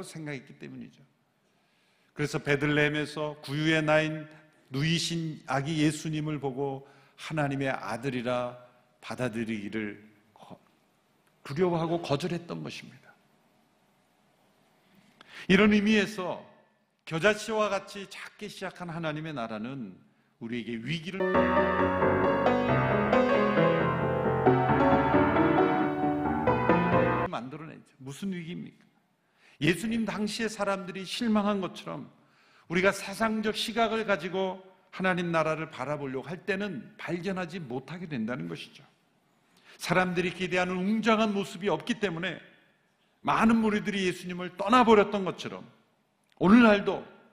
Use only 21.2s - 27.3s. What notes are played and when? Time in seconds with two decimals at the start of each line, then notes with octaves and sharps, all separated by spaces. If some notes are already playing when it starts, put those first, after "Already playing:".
Already playing: F#3 D5
21.34 E2 C#5
21.56 F#3 D5
21.79 F#2 C#5
22.01 G1 C5
22.23 G1 C#5
22.46 B3
22.68 C2
22.91 G#3
23.12 B3 C5
23.29 C#5
23.34 G#3
23.57 E3
23.63 C5
23.80 F1
24.02 F1
24.24 F1
24.46 C3 F#4
24.69 D2
24.80 C#4
24.92 D2
25.13 F#2 D4
25.36 D#3 E4
25.58 D#3 F#4
25.80 D3
26.03 D3
26.25 D#2
26.47 B1 B4
26.69 F3 B4
26.92 B1 C5